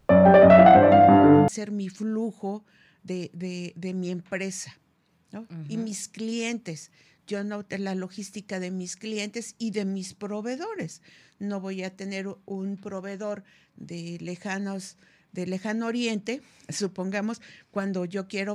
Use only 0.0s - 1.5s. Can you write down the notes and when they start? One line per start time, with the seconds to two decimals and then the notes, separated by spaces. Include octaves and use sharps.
0.09 F#2 D5
0.25 G3 G5
0.34 D5
0.42 F#2 D#5
0.50 E5
0.58 E3 F5
0.66 F#5
0.74 G2 C5
0.83 D5
0.91 G2 F5
1.08 G2
1.23 D3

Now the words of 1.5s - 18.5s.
ser mi flujo de, mi empresa. Y mis clientes. Yo noto la logística de mis clientes y de mis proveedores. No voy a tener un proveedor de lejanos de lejano oriente, supongamos, cuando yo quiero